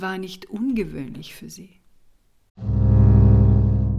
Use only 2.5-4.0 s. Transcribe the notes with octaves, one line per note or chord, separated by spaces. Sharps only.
C2 G#2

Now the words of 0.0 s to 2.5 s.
war nicht ungewöhnlich für sie.